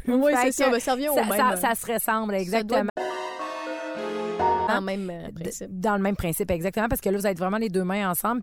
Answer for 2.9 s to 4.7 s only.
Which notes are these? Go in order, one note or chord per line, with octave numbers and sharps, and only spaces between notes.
F#4 C5 D#5 F#5 A#5 B5
D6
D#4 E5 A5 C#6
C5
F3 A3 G#4
F2 A#3 F#4 D#5 F#5 A#5